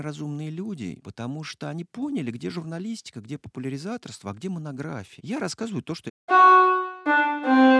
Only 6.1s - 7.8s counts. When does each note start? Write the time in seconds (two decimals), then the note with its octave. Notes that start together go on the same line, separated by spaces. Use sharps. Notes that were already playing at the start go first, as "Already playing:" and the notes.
6.29 F#4
7.07 D4
7.45 C4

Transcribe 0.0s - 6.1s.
разумные люди, потому что они поняли, где журналистика, где популяризаторство, а где монография. Я рассказываю то, что